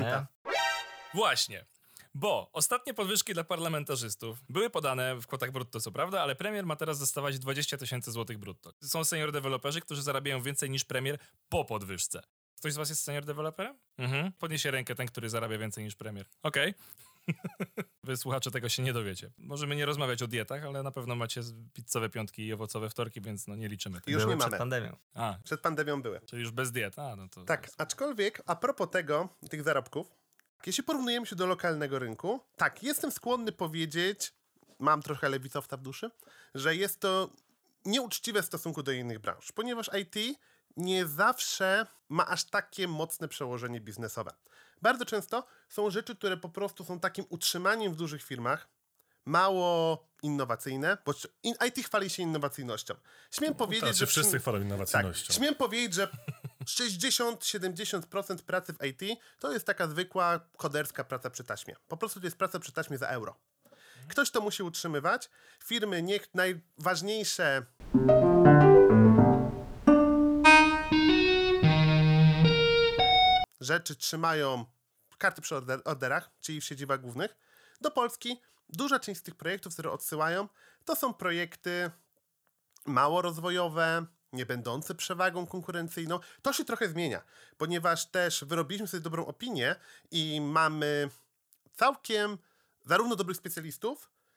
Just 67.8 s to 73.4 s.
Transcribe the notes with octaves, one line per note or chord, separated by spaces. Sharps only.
C3
D#5
F3
F3
D3
G4
B4
A2
A3
C2
D4
D#4
D#4
F#4
D#3
A#4
F#5